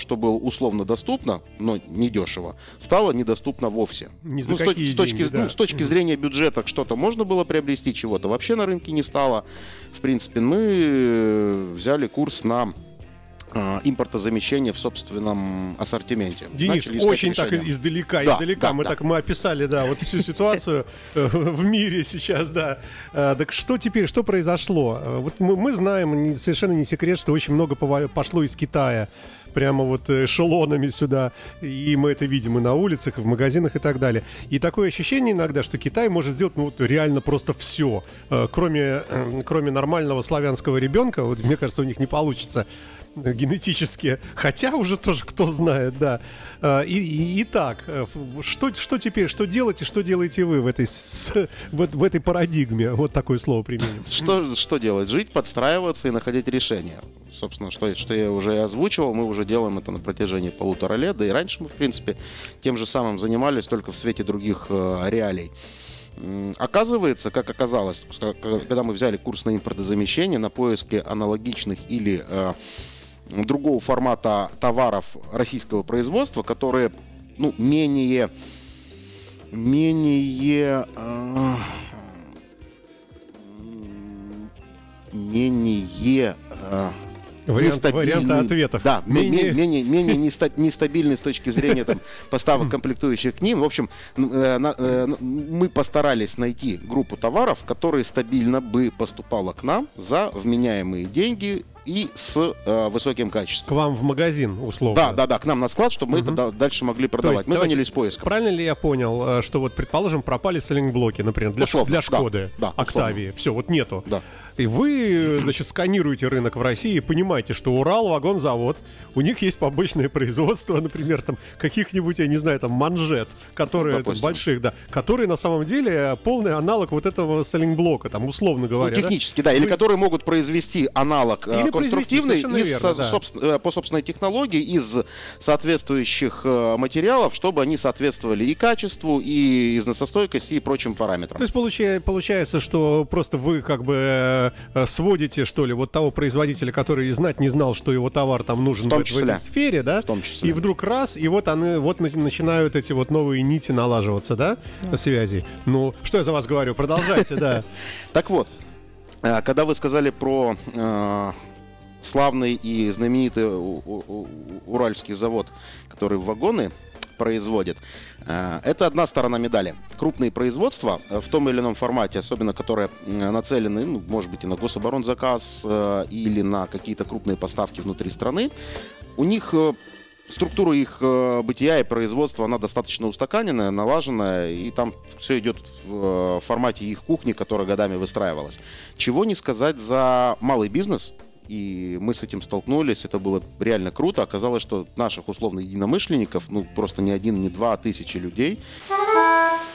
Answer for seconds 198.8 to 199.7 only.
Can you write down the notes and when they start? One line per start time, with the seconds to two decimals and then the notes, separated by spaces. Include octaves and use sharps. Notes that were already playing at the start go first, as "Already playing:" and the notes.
198.90 G4
198.98 G#4
199.06 A4
199.14 E4